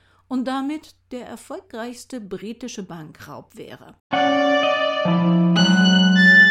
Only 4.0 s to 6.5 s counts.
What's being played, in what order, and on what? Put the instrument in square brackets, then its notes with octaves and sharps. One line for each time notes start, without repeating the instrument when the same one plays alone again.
[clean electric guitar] C#4 F#5 [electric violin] D5
[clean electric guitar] D#5
F3 E4
[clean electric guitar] F#3 G#3 [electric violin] F#6
[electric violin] A6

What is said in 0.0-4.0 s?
und damit der erfolgreichste britische Bankraub wäre.